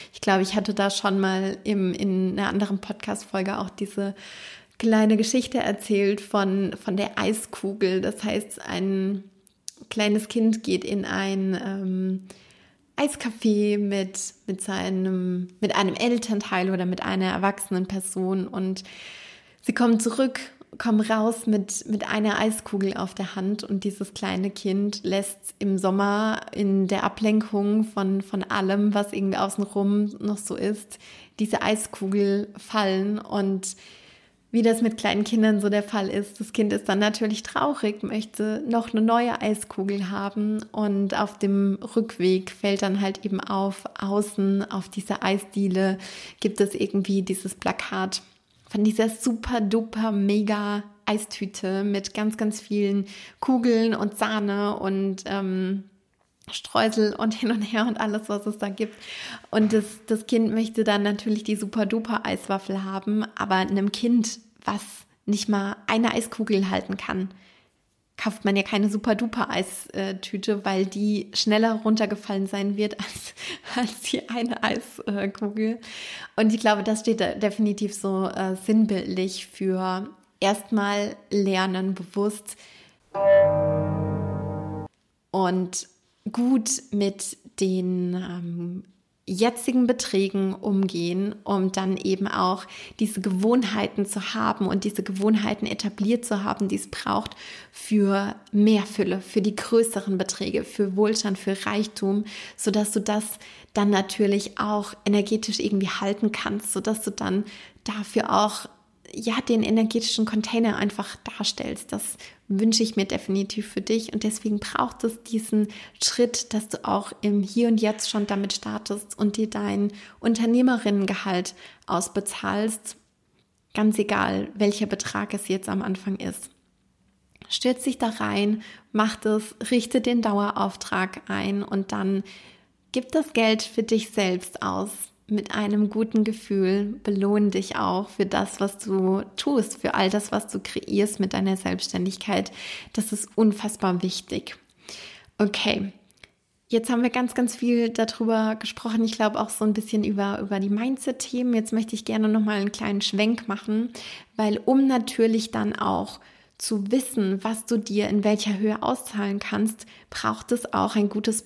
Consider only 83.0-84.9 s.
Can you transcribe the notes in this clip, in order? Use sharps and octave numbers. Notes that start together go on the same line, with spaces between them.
G1 D#3 G3 A5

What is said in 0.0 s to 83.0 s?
Ich glaube, ich hatte da schon mal im, in einer anderen Podcast-Folge auch diese kleine Geschichte erzählt von, von der Eiskugel. Das heißt, ein kleines Kind geht in ein, ähm, Eiskaffee mit, mit seinem, mit einem Elternteil oder mit einer erwachsenen Person und sie kommen zurück, kommen raus mit, mit einer Eiskugel auf der Hand und dieses kleine Kind lässt im Sommer in der Ablenkung von, von allem, was irgendwie außenrum noch so ist, diese Eiskugel fallen und wie das mit kleinen Kindern so der Fall ist. Das Kind ist dann natürlich traurig, möchte noch eine neue Eiskugel haben und auf dem Rückweg fällt dann halt eben auf, außen auf dieser Eisdiele gibt es irgendwie dieses Plakat von dieser super duper mega Eistüte mit ganz, ganz vielen Kugeln und Sahne und ähm, Streusel und hin und her und alles, was es da gibt. Und das, das Kind möchte dann natürlich die super duper Eiswaffel haben, aber einem Kind was nicht mal eine Eiskugel halten kann, kauft man ja keine super duper Eistüte, weil die schneller runtergefallen sein wird als, als die eine Eiskugel. Und ich glaube, das steht da definitiv so äh, sinnbildlich für erstmal lernen, bewusst